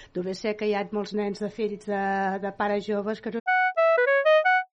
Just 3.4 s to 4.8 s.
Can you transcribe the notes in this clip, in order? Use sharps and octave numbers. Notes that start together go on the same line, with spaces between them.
F#5
E5
B4
C#5
D#5
F#5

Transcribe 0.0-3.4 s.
només sé que hi ha molts nens de fills de, de pares joves que no